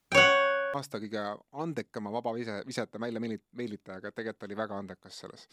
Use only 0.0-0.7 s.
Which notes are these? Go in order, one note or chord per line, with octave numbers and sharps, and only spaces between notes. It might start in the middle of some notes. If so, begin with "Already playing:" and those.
C#5 F#5 G5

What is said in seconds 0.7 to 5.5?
aasta kõige andekama vaba vise, visete välja meelit-, meelitajaga, tegelikult oli väga andekas selles.